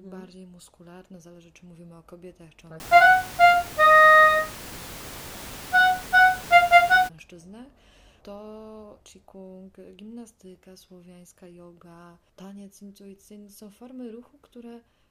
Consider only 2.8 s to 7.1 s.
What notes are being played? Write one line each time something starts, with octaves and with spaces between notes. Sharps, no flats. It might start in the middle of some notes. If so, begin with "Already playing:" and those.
F5
F#5
F5
D#5
F#5
F#5
F5
F5
F#5